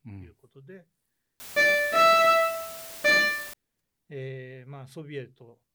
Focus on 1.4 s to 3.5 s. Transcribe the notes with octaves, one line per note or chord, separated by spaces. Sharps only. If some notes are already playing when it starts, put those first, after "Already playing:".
D5
E5
D5